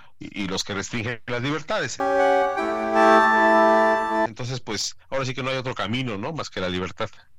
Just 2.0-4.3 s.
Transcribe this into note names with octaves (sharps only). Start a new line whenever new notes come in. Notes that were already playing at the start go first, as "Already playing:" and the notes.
Already playing: C#4 G4
F#5
A3 E4 G4 G5
A5
A3 E4 G4
A3 E4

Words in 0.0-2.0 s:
y, los que restringen las libertades.